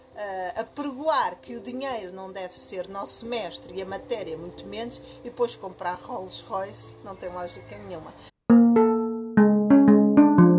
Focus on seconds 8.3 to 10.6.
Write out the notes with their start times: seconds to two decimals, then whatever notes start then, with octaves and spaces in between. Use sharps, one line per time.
8.50 A#3
8.76 A4
9.37 G#3
9.70 C#4
9.88 G#3
10.17 D4
10.38 F3